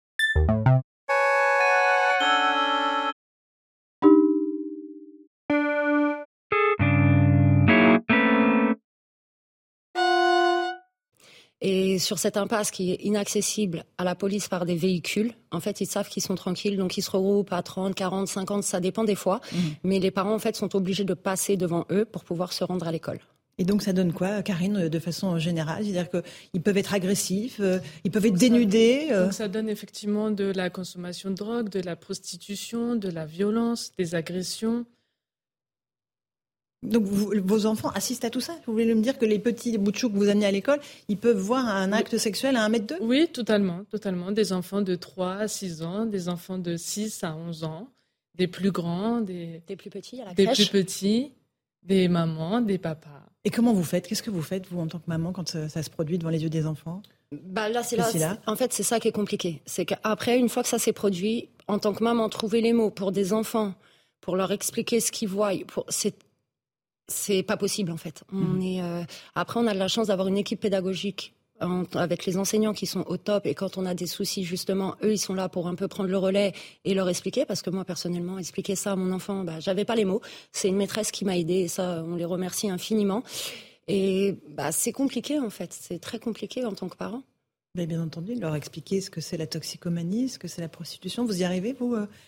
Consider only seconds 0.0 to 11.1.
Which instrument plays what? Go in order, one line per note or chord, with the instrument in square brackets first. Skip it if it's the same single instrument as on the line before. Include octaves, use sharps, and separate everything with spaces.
[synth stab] A6
D#2
A2
C3
[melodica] B4 G#5 A5 [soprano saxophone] C#5
[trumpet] F#5 [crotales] A6 D#7
[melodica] C#4 D4 A4 [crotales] E6 G#6 G7
[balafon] D4 D#4 G4
[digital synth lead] D4
[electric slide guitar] G#4 A4
G2 C#3 D4
F#3 A#3 D#4 E4 G#4 C#5
A3 A#3 C4 C#4 B4
[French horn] F4 [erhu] F#5